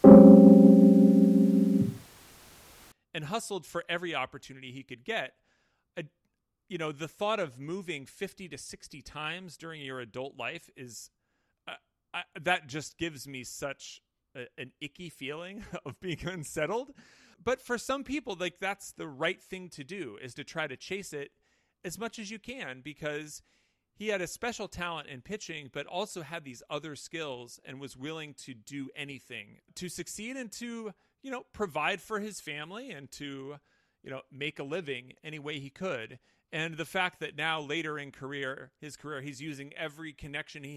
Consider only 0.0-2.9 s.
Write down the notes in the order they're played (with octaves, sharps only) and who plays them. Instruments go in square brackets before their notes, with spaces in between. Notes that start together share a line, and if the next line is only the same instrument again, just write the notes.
[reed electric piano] F#3 G#3 C4 C#4 G4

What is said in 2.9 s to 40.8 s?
and hustled for every opportunity he could get. You know, the thought of moving 50 to 60 times during your adult life is uh, I, that just gives me such a, an icky feeling of being unsettled. But for some people, like that's the right thing to do is to try to chase it as much as you can because he had a special talent in pitching, but also had these other skills and was willing to do anything to succeed and to, you know, provide for his family and to, you know, make a living any way he could. And the fact that now later in career, his career, he's using every connection he